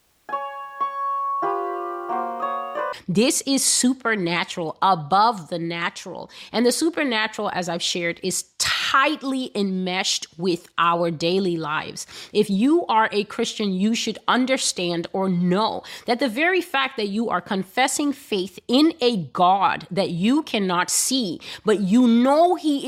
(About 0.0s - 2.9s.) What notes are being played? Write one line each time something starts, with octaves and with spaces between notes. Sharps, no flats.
C#5 G#5
C#6
F4 G4 B4 B5
A#3 F#4 C5
C#5 D#6
B4 C5 D5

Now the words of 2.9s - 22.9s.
This is supernatural, above the natural. And the supernatural, as I've shared, is tightly enmeshed with our daily lives. If you are a Christian, you should understand or know that the very fact that you are confessing faith in a God that you cannot see, but you know He